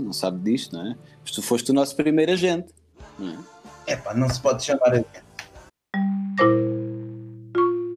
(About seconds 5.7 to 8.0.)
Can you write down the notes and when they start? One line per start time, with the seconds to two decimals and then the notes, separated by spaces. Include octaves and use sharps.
5.94 G3
6.38 A#2 E4 A#4 C5 D6 A#6
7.55 F4 C#6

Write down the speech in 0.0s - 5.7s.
não sabe disto, não é? Mas tu foste o nosso primeiro agente, não é? É pá, não se pode chamar a